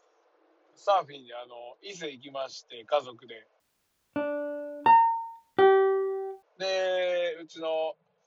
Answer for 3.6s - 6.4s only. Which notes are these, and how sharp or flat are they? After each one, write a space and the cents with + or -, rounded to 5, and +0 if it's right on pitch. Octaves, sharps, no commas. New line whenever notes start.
D4 -10
A#5 -30
G4 -25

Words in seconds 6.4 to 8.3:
で、うちの